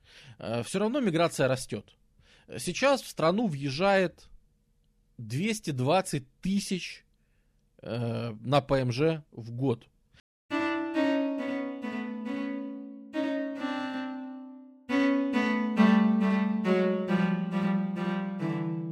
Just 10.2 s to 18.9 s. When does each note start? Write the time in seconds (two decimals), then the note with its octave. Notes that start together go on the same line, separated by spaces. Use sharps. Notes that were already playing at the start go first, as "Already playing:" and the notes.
10.51 D4 E4
10.94 C#4 D#4
11.38 B3 C#4
11.83 A3 B3
12.26 B3 C#4
13.14 C#4 D#4
13.57 C4 D4
14.89 B3 C#4
15.33 A3 B3
15.77 G3 A3
16.21 G3 A3
16.64 F#3 G#3
17.08 F3 G3
17.52 F3 G3
17.96 F3 G3
18.40 D3 E3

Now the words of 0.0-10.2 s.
Э, все равно миграция растет. Сейчас в страну въезжает 220 тысяч на ПМЖ в год.